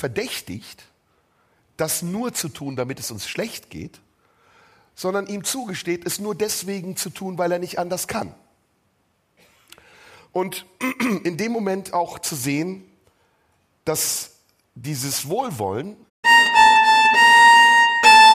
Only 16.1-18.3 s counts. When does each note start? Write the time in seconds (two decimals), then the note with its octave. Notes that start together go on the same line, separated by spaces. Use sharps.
16.26 A#5
16.55 A5
16.85 A5
17.15 A#5
18.03 A5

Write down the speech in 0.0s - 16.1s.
verdächtigt, das nur zu tun, damit es uns schlecht geht, sondern ihm zugesteht, es nur deswegen zu tun, weil er nicht anders kann. Und in dem Moment auch zu sehen, dass dieses Wohlwollen